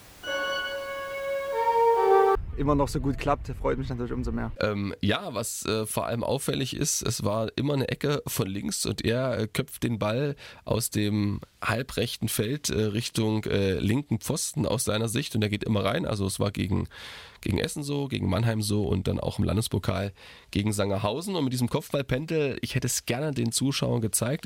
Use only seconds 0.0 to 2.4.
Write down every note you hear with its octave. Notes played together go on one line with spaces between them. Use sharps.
C#5 F#6
C#5
A#4
G4 A4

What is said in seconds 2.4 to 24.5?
immer noch so gut klappt, freut mich natürlich umso mehr. Ähm, ja, was äh, vor allem auffällig ist, es war immer eine Ecke von links und er äh, köpft den Ball aus dem halbrechten Feld äh, Richtung äh, linken Pfosten aus seiner Sicht und er geht immer rein. Also es war gegen, gegen Essen so, gegen Mannheim so und dann auch im Landespokal gegen Sangerhausen. Und mit diesem Kopfballpendel, ich hätte es gerne den Zuschauern gezeigt.